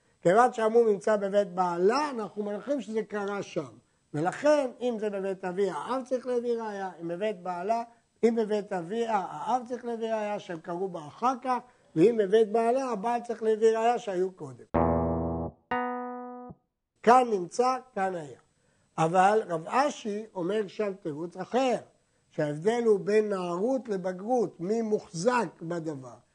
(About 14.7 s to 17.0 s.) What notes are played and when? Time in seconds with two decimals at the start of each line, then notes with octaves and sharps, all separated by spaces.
14.74 E2 A#2
15.71 B3 A#5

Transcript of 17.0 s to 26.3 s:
כאן נמצא, כאן היה. אבל רב אשי אומר שם תירוץ אחר. שההבדל הוא בין נערות לבגרות, מי מוחזק בדבר.